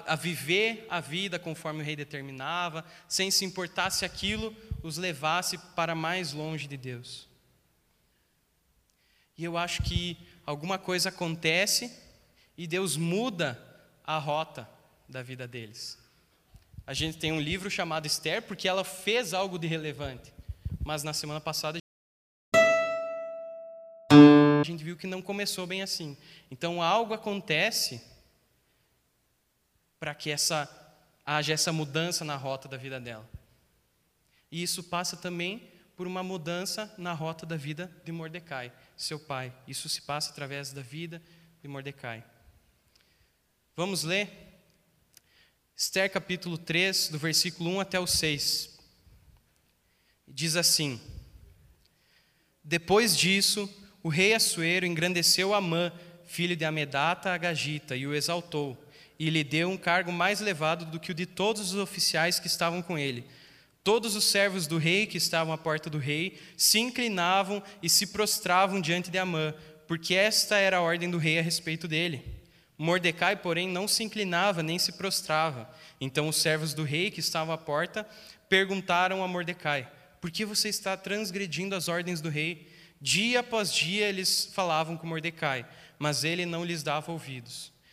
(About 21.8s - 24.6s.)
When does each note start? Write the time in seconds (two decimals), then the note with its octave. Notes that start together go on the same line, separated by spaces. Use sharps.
22.54 E5
24.10 D3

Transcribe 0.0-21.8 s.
a viver a vida conforme o rei determinava, sem se importar se aquilo os levasse para mais longe de Deus. E eu acho que alguma coisa acontece e Deus muda a rota da vida deles. A gente tem um livro chamado Esther porque ela fez algo de relevante, mas na semana passada a